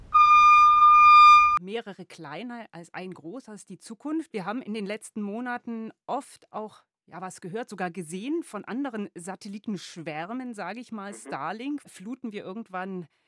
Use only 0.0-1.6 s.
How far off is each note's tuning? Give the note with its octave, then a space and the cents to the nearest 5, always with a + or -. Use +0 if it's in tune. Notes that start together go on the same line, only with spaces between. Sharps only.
D6 +45
D6 +45